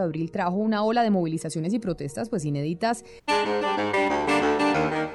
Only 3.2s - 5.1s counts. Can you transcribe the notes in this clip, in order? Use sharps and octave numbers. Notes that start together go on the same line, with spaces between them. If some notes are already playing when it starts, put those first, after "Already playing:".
G#3 D4
G#2
G3 D4
G#2
G3 D4
D2
D3 G3 A#3 D4
D2
D3 G3 A#3 D4
D#2
D#3 A#3